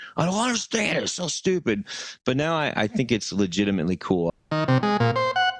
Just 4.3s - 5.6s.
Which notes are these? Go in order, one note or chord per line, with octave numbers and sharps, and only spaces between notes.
D#3
C3
G#3
A#2
C5
F#5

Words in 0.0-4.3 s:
I don't understand. it. It's so stupid." But now I, I think it's legitimately cool.